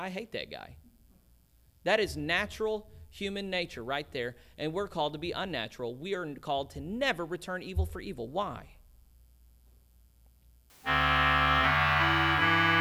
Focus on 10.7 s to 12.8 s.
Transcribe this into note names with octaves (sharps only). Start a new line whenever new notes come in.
D2 D3 C4
E2 D3 A3
E4
G2 E3 E4